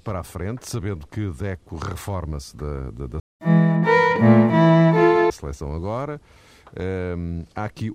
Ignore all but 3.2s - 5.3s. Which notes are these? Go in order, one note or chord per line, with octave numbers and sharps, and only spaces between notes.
E3 G#3
A#4 B4
A#2 A3
E3 E4
F4 A4